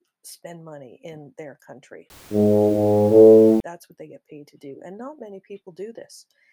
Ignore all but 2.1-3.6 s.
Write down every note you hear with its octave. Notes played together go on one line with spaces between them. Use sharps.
G#2
G#2
A2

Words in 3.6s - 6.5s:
That's what they get paid to do. And not many people do this.